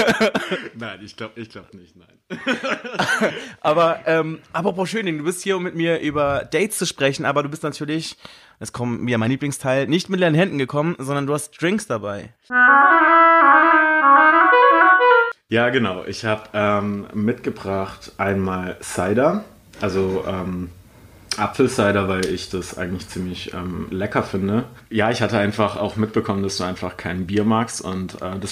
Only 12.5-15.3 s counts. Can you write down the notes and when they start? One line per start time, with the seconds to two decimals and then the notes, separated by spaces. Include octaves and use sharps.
12.53 B3
12.68 C#4
12.82 F#4
12.91 E4
12.99 D#4
13.08 E4
13.42 C#4
13.53 D#4
13.63 E4
13.72 D#4
14.02 C#4
14.17 D#4
14.32 E4
14.42 F#4
14.52 B4
14.62 C#5
14.71 E4
14.82 F#4
15.00 B4
15.11 A#4